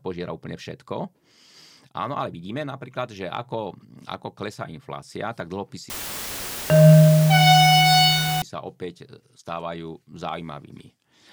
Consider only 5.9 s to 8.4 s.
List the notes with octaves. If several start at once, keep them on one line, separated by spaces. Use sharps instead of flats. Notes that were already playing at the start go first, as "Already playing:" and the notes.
D#3
F#5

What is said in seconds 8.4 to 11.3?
sa opäť stávajú zaujímavými.